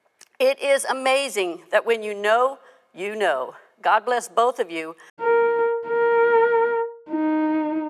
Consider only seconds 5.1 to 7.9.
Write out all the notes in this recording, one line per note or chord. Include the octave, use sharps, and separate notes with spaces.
A#4
A#4
D#4